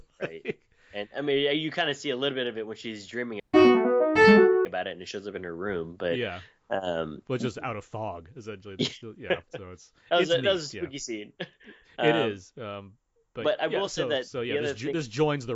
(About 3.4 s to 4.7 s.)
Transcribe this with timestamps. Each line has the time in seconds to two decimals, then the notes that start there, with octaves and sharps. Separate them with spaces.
3.54 D#4 F#4
3.65 B3
3.74 A3
3.84 B3
4.00 D#4
4.16 A4
4.27 G#3
4.38 F#4
4.48 F#4